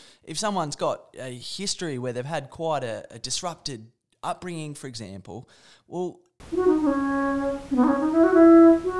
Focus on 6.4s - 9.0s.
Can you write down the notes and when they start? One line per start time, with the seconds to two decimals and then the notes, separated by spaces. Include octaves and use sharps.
6.52 E4
6.56 F#4
6.68 D#4
6.81 D#4
6.87 C#4
7.71 C#4
7.76 B3
7.84 D#4
7.88 C#4
8.01 D#4
8.12 E4
8.24 F#4
8.34 E4
8.84 F#4